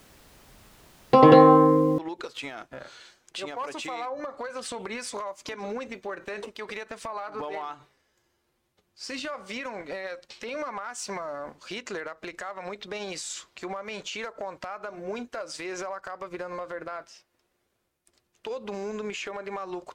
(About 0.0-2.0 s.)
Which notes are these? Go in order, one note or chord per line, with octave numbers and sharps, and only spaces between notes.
C4
D#3
C4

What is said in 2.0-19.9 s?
o Lucas tinha, tinha eu posso falar uma coisa sobre isso, Ralf, que é muito importante que eu queria ter falado Vamos dele. lá. Vocês já viram, é, tem uma máxima, Hitler aplicava muito bem isso, que uma mentira contada muitas vezes ela acaba virando uma verdade. Todo mundo me chama de maluco.